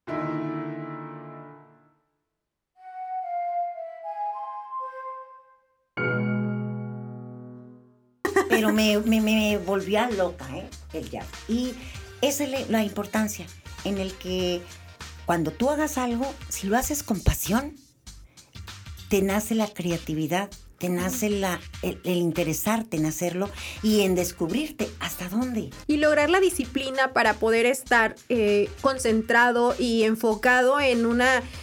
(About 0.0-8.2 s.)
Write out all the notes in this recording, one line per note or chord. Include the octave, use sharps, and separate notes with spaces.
A#2 D3 D#3 E4
F#5
F5
E5
G#5
C6
C5
B2 G#3 F6 C#7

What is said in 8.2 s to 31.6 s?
pero me, me, volvía loca, ¿eh? El jazz. Y esa es la importancia en el que cuando tú hagas algo, si lo haces con pasión, te nace la creatividad, te nace la, el, interesarte en hacerlo y en descubrirte hasta dónde. Y lograr la disciplina para poder estar eh, concentrado y enfocado en una